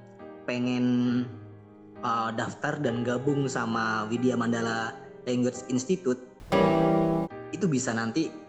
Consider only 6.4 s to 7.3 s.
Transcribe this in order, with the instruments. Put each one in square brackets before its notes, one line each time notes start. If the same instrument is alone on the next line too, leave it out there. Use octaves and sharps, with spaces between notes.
[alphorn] E3 [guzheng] G3 [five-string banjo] A#3 C#4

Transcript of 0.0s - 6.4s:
pengen uh, daftar dan gabung sama Widya Mandala Language Institute